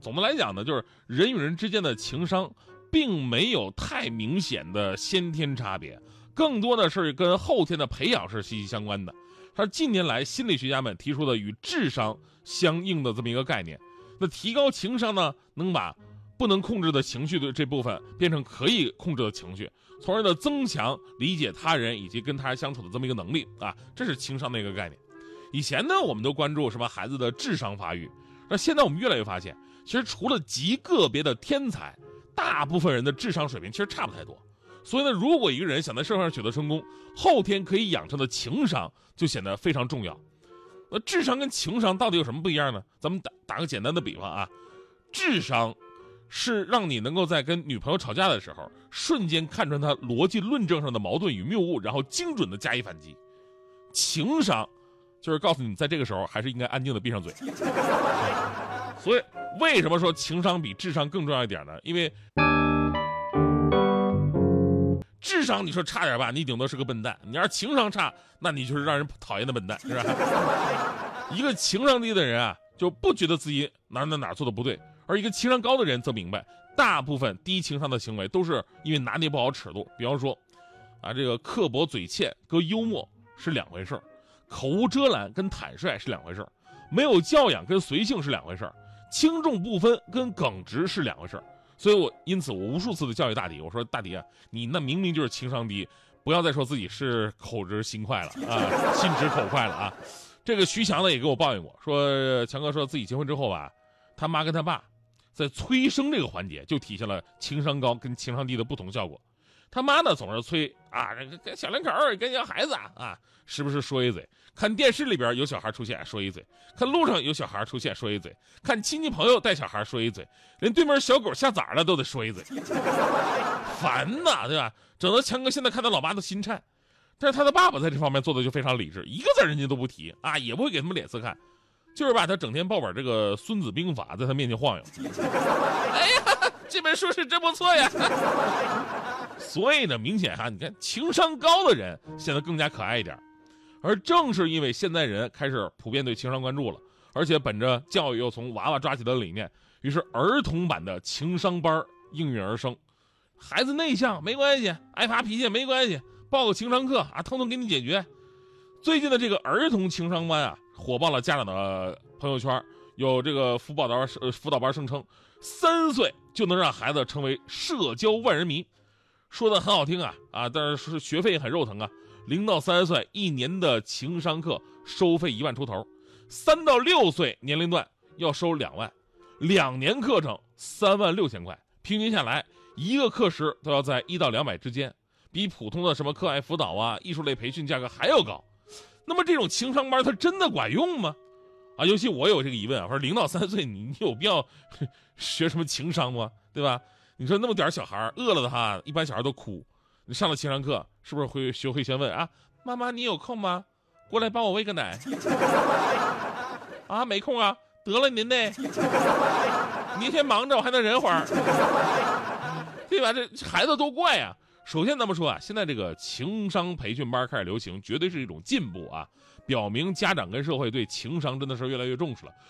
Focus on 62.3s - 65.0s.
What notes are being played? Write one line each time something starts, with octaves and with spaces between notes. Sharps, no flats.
D#2 D4 G#5 D6 E6
D5 B5
D#2 D3 G4
G3 B3 B4 C#6
G1
F#2 C#3 F3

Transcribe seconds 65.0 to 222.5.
智商你说差点吧，你顶多是个笨蛋；你要是情商差，那你就是让人讨厌的笨蛋，是吧？一个情商低的人啊，就不觉得自己哪哪哪做的不对；而一个情商高的人则明白，大部分低情商的行为都是因为拿捏不好尺度。比方说，啊，这个刻薄嘴欠跟幽默是两回事口无遮拦跟坦率是两回事没有教养跟随性是两回事儿，轻重不分跟耿直是两回事儿，所以我因此我无数次的教育大迪，我说大迪啊，你那明明就是情商低，不要再说自己是口直心快了啊， 心直口快了啊。这个徐强呢也给我抱怨过，说强哥说自己结婚之后吧，他妈跟他爸在催生这个环节就体现了情商高跟情商低的不同效果。他妈呢总是催啊，这个小两口跟小孩子啊，时不时说一嘴。看电视里边有小孩出现，说一嘴；看路上有小孩出现，说一嘴；看亲戚朋友带小孩，说一嘴；连对面小狗下崽了都得说一嘴，烦呐，对吧？整得强哥现在看到老妈都心颤。但是他的爸爸在这方面做的就非常理智，一个字人家都不提啊，也不会给他们脸色看，就是把他整天抱本这个《孙子兵法》在他面前晃悠。哎呀，这本书是真不错呀。所以呢，明显哈，你看情商高的人显得更加可爱一点，而正是因为现在人开始普遍对情商关注了，而且本着教育又从娃娃抓起的理念，于是儿童版的情商班应运而生。孩子内向没关系，爱发脾气没关系，报个情商课啊，通通给你解决。最近的这个儿童情商班啊，火爆了家长的朋友圈，有这个辅导班辅导班声称，三岁就能让孩子成为社交万人迷。说的很好听啊啊，但是是学费很肉疼啊。零到三岁一年的情商课收费一万出头，三到六岁年龄段要收两万，两年课程三万六千块，平均下来一个课时都要在一到两百之间，比普通的什么课外辅导啊、艺术类培训价格还要高。那么这种情商班它真的管用吗？啊，尤其我有这个疑问啊，说零到三岁你你有必要学什么情商吗？对吧？你说那么点小孩饿了的话，一般小孩都哭。你上了情商课，是不是会学会先问啊？妈妈，你有空吗？过来帮我喂个奶。啊，没空啊。得了，您呢？您先忙着，我还能忍会儿。对吧？这孩子多怪呀。首先，咱们说啊，现在这个情商培训班开始流行，绝对是一种进步啊，表明家长跟社会对情商真的是越来越重视了。